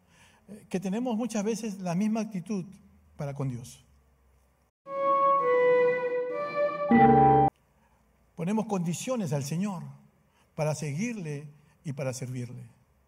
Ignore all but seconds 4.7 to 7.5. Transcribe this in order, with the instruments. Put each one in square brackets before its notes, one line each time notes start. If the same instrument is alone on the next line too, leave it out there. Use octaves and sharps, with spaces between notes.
[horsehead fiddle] C#5
B4
D5
[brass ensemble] C#2 D4 G5 [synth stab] A#3 B5 [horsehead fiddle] A4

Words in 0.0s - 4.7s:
eh, que tenemos muchas veces la misma actitud para con Dios.